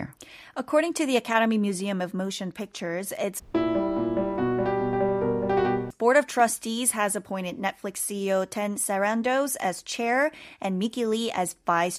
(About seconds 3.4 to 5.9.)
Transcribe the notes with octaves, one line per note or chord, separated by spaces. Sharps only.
A#2 E4
G3
A#2
G3
B2 F#4
G3
G4
B2
G4
G3
B2 A#4
G3
G4
F#4
B2 G4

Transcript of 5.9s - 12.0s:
board of trustees has appointed Netflix CEO Ted Sarandos as chair and Mickey Lee as vice